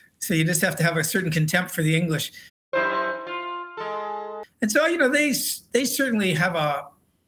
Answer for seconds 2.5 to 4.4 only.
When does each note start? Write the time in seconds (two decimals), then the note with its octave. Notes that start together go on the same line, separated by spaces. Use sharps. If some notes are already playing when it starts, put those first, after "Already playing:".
2.73 F#2 E4 C5
3.27 F4
3.77 G#3 A4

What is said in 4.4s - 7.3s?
And so, you know, they they certainly have a